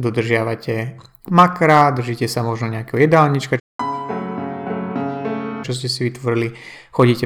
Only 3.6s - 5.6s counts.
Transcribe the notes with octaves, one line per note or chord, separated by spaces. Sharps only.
C#3 B5
F#3 A3
C#3
F#3 A3
C#3
A3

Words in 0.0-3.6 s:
dodržiavate makra, držíte sa možno nejakého jedálnička,